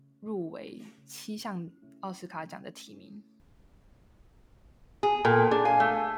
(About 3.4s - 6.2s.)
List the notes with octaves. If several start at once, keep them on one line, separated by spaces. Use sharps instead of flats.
G#4
A#2 A4 A#4 G5
D4 G#4
F5 G#5
A3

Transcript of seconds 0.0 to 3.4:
入围七项奥斯卡奖的提名：